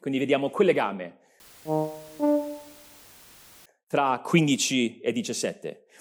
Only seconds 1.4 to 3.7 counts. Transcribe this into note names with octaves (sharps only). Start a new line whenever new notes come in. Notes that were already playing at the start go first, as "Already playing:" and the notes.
D#3
D4